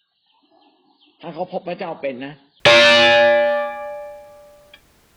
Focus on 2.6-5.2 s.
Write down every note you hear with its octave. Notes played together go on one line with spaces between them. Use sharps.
D5 G#5